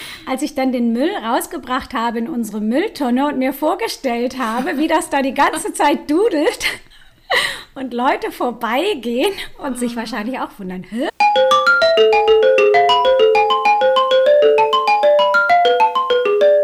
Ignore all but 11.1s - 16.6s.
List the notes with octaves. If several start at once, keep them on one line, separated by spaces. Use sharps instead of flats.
G#5
C5
D6
F6
E5
A4
G#5
A4
C5
G#4
F5
B5
C5
A4
G#5
C6
G#5
C5
C6
C5
D5
A4
A5
C6
G#5
D5
B5
F6
F5
B4
A5
C6
B4
G#4
D5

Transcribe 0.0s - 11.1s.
als ich dann den Müll rausgebracht habe in unsere Mülltonne und mir vorgestellt habe, wie das da die ganze Zeit dudelt und Leute vorbeigehen und sich wahrscheinlich auch wundern,